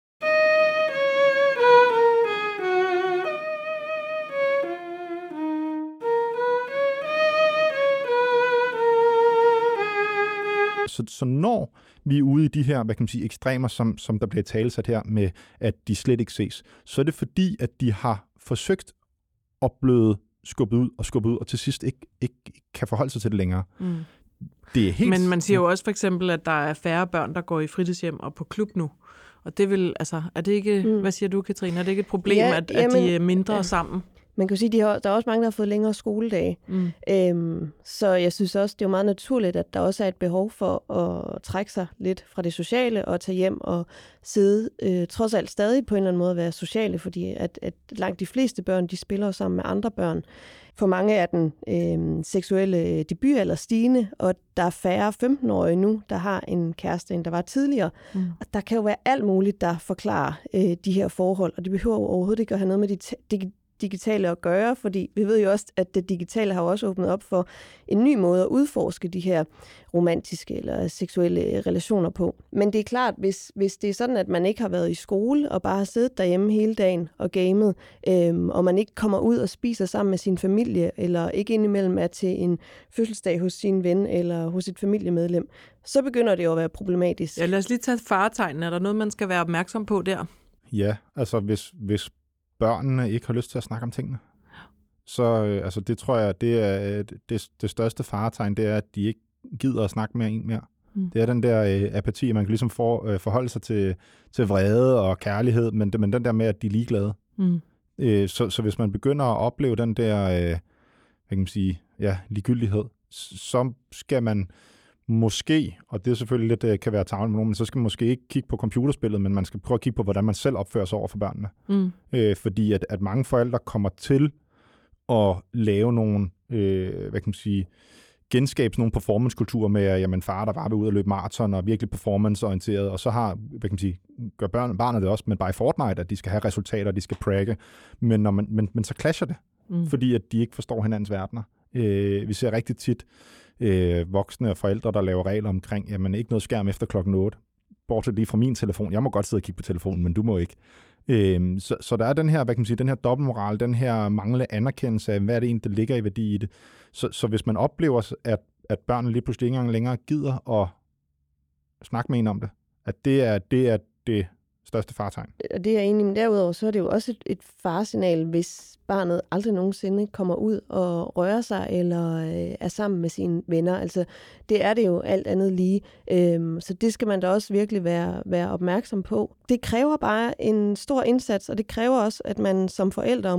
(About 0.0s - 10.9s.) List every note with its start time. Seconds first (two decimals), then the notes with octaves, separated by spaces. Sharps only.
0.23 D#5
0.92 C#5
1.59 B4
1.93 A#4
2.27 G#4
2.62 F#4
3.30 D#5
4.32 C#5
4.66 F4
5.34 D#4
6.03 A#4
6.37 B4
6.71 C#5
7.05 D#5
7.73 C#5
8.07 B4
8.76 A#4
9.78 G#4
10.46 G#4